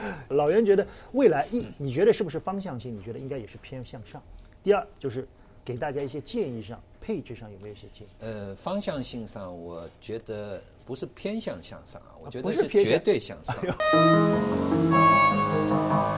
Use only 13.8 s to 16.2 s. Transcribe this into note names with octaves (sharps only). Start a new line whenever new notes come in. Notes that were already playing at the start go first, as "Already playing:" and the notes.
Already playing: D#5
E3
G#3
F#1
F#2
E3
G#1 C#5
G#1
G#2
D#3
G#1
G#1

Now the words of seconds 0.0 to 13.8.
老袁觉得未来一，你觉得是不是方向性？你觉得应该也是偏向上。第二就是给大家一些建议上。配置上有没有一些建议？呃，方向性上，我觉得不是偏向向上啊，我觉得是绝对向上。